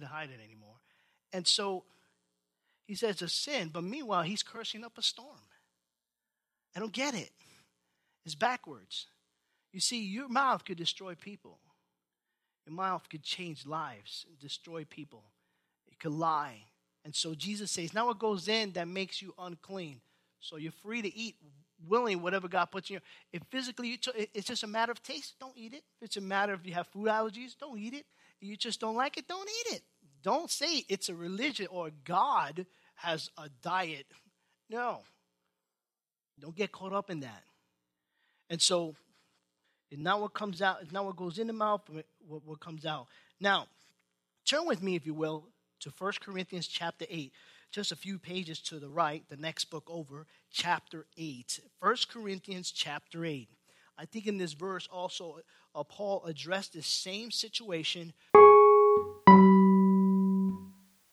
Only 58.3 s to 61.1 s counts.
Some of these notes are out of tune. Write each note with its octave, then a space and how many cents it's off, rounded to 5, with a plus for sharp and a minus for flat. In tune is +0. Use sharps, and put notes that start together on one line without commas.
G#4 +0 C#6 +0
G3 -40 B5 +0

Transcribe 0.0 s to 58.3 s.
to hide it anymore. And so he says it's a sin, but meanwhile, he's cursing up a storm. I don't get it. It's backwards. You see, your mouth could destroy people. Your mouth could change lives, destroy people. It could lie. And so Jesus says, now what goes in that makes you unclean. So you're free to eat willingly whatever God puts in you. If physically it's just a matter of taste, don't eat it. If it's a matter of you have food allergies, don't eat it. If you just don't like it, don't eat it. Don't say it's a religion or God has a diet. No. Don't get caught up in that. And so it's not what comes out, it's not what goes in the mouth, but what, comes out. Now, turn with me, if you will, to 1 Corinthians chapter 8. Just a few pages to the right, the next book over, chapter 8. 1 Corinthians chapter 8. I think in this verse also, uh, Paul addressed the same situation